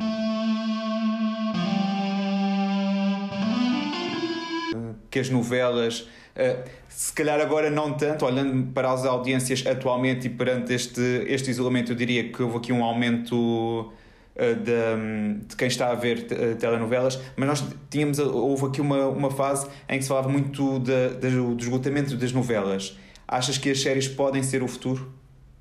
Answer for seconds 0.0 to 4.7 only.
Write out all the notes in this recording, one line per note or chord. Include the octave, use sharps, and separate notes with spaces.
A3
F3
G3
G3
A3
B3
D4
F4
F4
E4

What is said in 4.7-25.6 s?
que as novelas Uh, se calhar agora não tanto, olhando para as audiências atualmente e perante este, este isolamento, eu diria que houve aqui um aumento uh, de, de, quem está a ver uh, telenovelas, mas nós tínhamos, houve aqui uma, uma fase em que se falava muito de, de, do esgotamento das novelas. Achas que as séries podem ser o futuro?